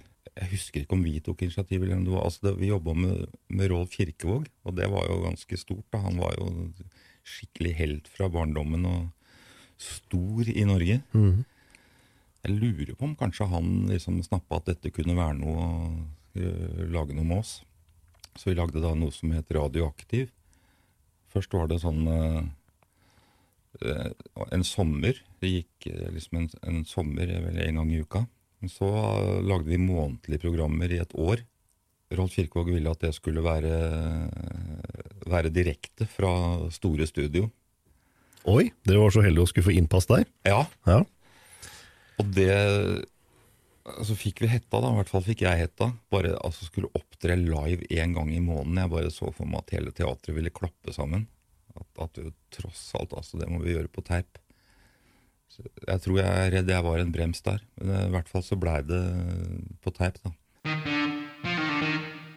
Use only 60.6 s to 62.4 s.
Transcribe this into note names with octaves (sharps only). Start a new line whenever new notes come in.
D#3
D3
F3
D#3
D3
D#3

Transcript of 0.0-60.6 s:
Jeg husker ikke om vi tok initiativ. eller det var, altså det, Vi jobba med, med Rolf Kirkevåg, og det var jo ganske stort. da. Han var jo skikkelig helt fra barndommen og stor i Norge. Jeg lurer på om kanskje han liksom snappa at dette kunne være noe å eh, lage noe med oss. Så vi lagde da noe som het Radioaktiv. Først var det sånn eh, eh, en sommer. Det gikk eh, liksom en, en sommer vel en gang i uka. Så lagde vi månedlige programmer i et år. Rolf Kirkevåg ville at det skulle være, være direkte fra store studio. Oi, dere var så heldige å skulle få innpass der. Ja, Ja. og det Så fikk vi hetta, da. I hvert fall fikk jeg hetta. Bare altså skulle opptre live én gang i måneden. Jeg bare så for meg at hele teatret ville klappe sammen. At, at vi tross alt, altså, det må vi gjøre på teip. Så jeg tror jeg er redd jeg var en brems der. Men eh, i hvert fall så blei det på teip, da.